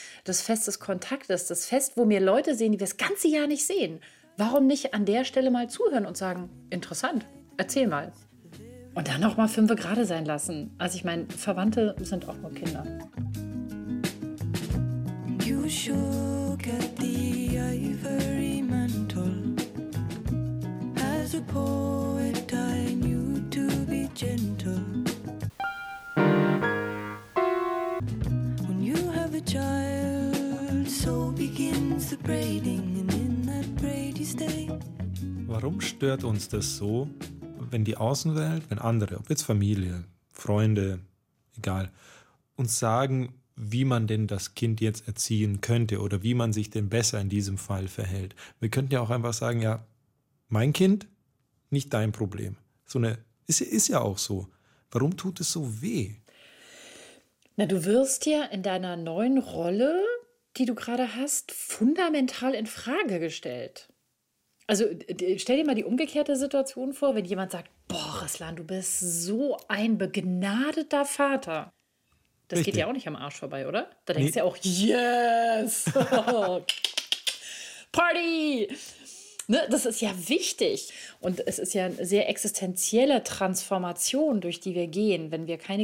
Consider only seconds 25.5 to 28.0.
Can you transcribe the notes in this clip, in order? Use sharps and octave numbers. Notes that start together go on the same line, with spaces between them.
G5 F6
D3 D#3 G3 D4 F4 A#4
G#2 A#4 G#6
F4 F#4 E5 C6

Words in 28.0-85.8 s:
When you have a child, so begins the braiding, and in that braid you stay. Warum stört uns das so, wenn die Außenwelt, wenn andere, ob jetzt Familie, Freunde, egal, uns sagen, wie man denn das Kind jetzt erziehen könnte oder wie man sich denn besser in diesem Fall verhält. Wir könnten ja auch einfach sagen, ja, mein Kind, nicht dein Problem. So eine ist, ist ja auch so. Warum tut es so weh? Na, du wirst ja in deiner neuen Rolle, die du gerade hast, fundamental in Frage gestellt. Also stell dir mal die umgekehrte Situation vor, wenn jemand sagt, boah, Raslan, du bist so ein begnadeter Vater. Das Richtig. geht ja auch nicht am Arsch vorbei, oder? Da denkst Nee. du ja auch, yes! Party! Ne, das ist ja wichtig. Und es ist ja eine sehr existenzielle Transformation, durch die wir gehen, wenn wir keine